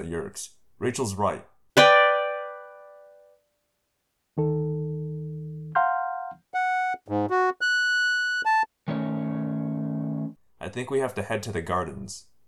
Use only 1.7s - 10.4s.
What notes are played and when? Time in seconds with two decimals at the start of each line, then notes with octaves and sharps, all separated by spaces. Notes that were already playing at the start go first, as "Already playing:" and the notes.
1.77 B4 D5 G5
4.37 D2 D#3 A4
5.75 F5 F#5 A#5 C6 F6 G6
6.54 F#5
7.08 G#2
7.30 F#4
7.61 F#6
8.45 A5
8.88 D#3 A3 C#4 C#5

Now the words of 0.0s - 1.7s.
Yeerks. Rachel's right.